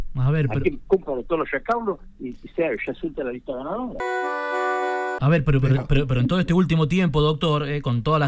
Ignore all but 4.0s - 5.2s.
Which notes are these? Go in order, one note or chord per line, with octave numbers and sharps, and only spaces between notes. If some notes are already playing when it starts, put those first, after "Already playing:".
Already playing: F#4 B4
D4
F#4
D4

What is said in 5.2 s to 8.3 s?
A ver, pero, pero, pero, en todo este último tiempo, doctor, eh, con toda la